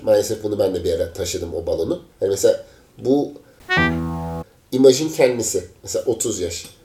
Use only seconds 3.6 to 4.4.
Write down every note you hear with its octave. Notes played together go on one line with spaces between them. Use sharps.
F#4
E2 G4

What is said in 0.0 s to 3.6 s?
Maalesef bunu ben de bir ara taşıdım o balonu. Yani mesela bu